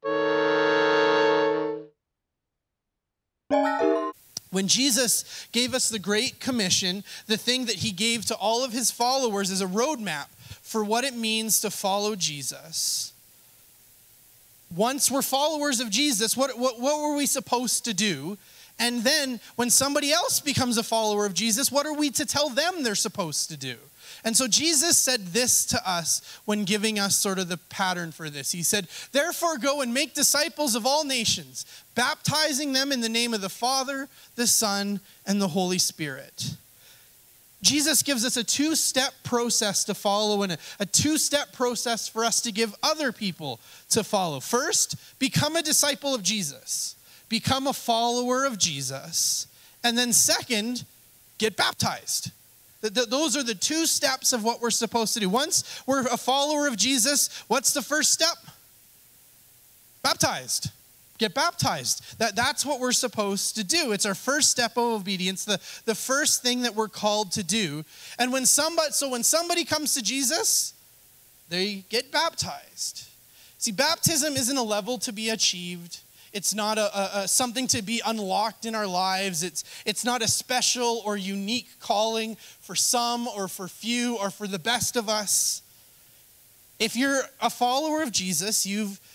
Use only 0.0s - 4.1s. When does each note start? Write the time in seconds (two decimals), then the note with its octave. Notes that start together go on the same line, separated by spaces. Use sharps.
0.05 D#3 A4 C#5
3.51 C#4 D5 D#5 G#5
3.63 G#5 A5 E6 F#6 A#6
3.79 D#4 G4 A#4 E5
3.95 C6